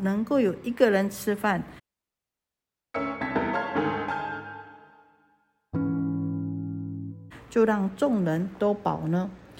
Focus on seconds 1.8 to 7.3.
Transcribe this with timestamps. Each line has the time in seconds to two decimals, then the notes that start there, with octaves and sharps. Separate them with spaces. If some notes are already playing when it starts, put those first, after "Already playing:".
2.94 D2 C#4 A#4 E5 E6 C#7
3.21 C2 D4 A5 G#6 B6
3.36 E2 G3 E4 A4 A#4
3.53 C#5 F5 A5 C6 F6 G#6
3.75 D2 G#2 D3 D#3 A4 G#5
4.08 G#5 A5 F6 G6
5.73 G#2 E3 C#4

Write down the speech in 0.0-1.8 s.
能够有一个人吃饭，